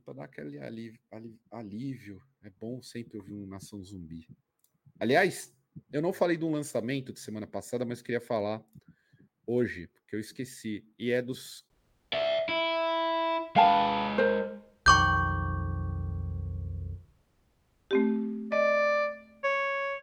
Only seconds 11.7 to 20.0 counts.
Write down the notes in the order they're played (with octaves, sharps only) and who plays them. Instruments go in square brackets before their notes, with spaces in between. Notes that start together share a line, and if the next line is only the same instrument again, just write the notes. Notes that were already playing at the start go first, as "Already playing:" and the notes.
[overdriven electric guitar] D5 E5
E4
[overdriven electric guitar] G#3 B4 [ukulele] F5 G5 A5
[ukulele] A#4 C5
[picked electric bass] B1 F2 D#3 [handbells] C#6 D6 G6
[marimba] A3 C4 G4
[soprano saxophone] D5 [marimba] D#5
[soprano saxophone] C#5